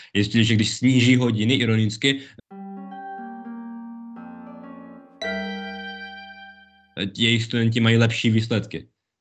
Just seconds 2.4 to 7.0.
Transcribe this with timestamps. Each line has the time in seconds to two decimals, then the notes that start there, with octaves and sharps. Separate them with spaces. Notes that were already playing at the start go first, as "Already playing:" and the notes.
2.50 G3
2.77 C#4
2.91 G5
3.18 A#3
3.45 A#3
4.16 F2
4.46 D5
4.63 C#4
5.22 D#2 G3 A#4 E5 G5 B6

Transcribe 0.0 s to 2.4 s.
Zjistili, že když sníží hodiny, ironicky,